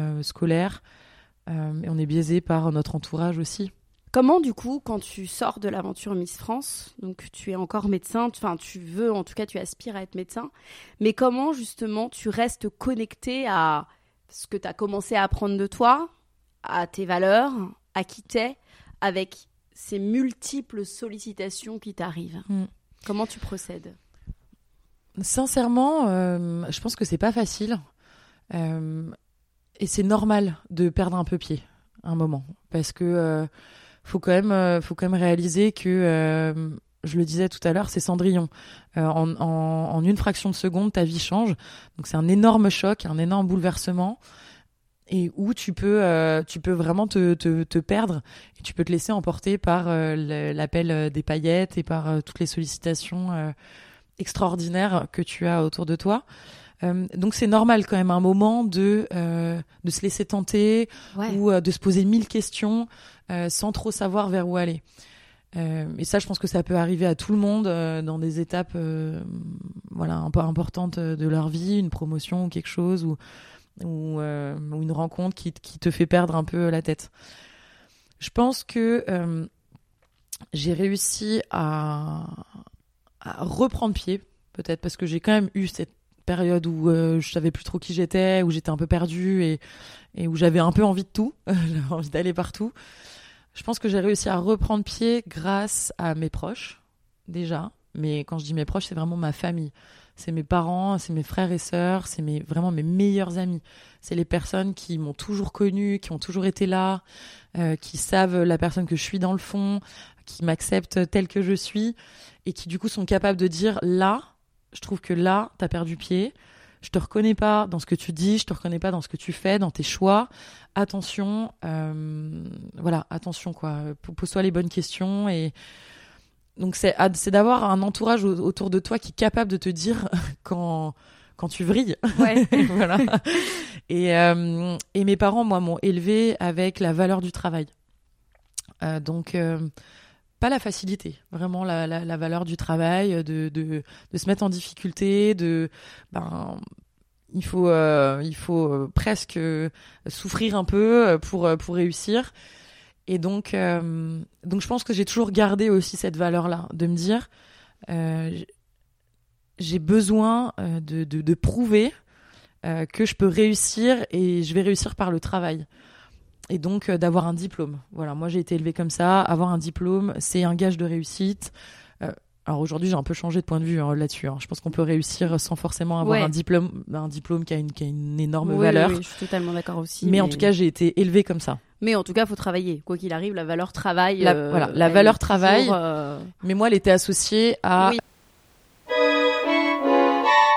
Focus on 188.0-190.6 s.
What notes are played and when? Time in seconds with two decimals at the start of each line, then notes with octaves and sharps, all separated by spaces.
188.90 D4 B4 D#5 D#6 G#6
189.44 D4 E4 B5 C#6
189.81 C#4 F4 G#4 B4
190.25 D5 A5 B5 C#6 A#6